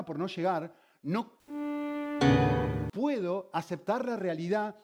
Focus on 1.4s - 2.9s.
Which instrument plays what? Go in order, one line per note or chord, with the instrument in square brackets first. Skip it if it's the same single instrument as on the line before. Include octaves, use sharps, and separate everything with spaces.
[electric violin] D4
[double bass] D#2 A2 [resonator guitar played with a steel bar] C#3 B3